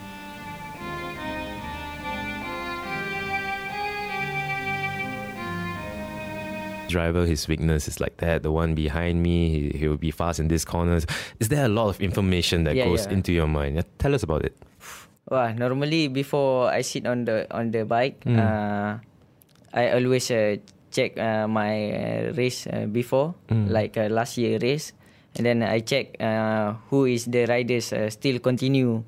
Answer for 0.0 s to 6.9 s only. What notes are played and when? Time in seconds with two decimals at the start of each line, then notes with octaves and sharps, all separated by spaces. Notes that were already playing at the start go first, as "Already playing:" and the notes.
Already playing: G#2 G3 A#3 D4
0.35 G2 D3 F3 A#3
0.77 D#2 D3 G#3 C4 F4
1.18 C2 A#2 G#3 C4 D#4
1.60 D#2 D#3 A#3 D4
2.02 C2 A#2 G#3 C4 D4
2.44 C2 A#2 G#3 C4 F4
2.85 F2 D#3 G#3 C4 G4
3.28 G#2 D#3 G3 C4
3.70 D2 C3 G3 C4 G#4
4.11 D#2 D3 G3 C4 G4
4.54 G2 D3 G3 C4
4.95 A#2 G#3 C4
5.37 G2 F3 A#3 F4
5.78 D2 D3 G#3 C4 D#4
6.20 G#2 G3 A#3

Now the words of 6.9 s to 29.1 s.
driver, his weakness is like that, the one behind me, he, will be fast in this corners. Is there a lot of information that Yeah, goes yeah. into your mind? Tell us about it. Well, normally before I sit on the on the bike, Mm. uh, I always uh, check uh, my uh, race uh, before, Mm. like uh, last year race, and then I check uh, who is the riders uh, still continue